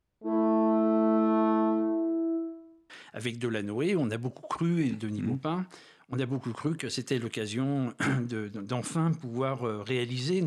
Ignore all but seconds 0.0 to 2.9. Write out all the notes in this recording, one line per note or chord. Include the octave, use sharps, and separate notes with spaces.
A3 E4